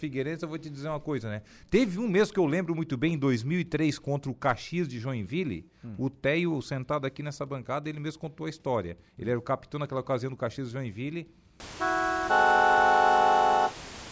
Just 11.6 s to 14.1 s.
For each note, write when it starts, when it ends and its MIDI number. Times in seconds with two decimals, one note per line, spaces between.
11.80 12.27 64
11.80 12.27 66
12.30 13.66 56
12.30 13.66 60
12.30 13.66 66
12.30 13.66 69
12.30 13.66 78